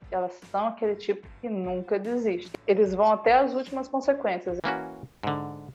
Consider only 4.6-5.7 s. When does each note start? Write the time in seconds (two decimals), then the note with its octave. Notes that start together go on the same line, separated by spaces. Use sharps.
4.64 E3 A#3 C#4 F#4
5.23 G#2 D3